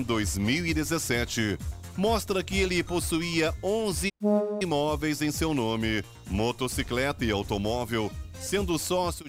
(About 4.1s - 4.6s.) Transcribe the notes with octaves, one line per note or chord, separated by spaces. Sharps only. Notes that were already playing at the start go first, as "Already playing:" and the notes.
G#3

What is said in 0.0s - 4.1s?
2017, mostra que ele possuía 11